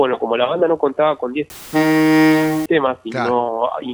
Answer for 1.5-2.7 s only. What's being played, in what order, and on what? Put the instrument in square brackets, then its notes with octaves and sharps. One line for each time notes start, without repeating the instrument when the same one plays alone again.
[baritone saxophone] D#3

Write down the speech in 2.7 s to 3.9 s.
temas y, no, y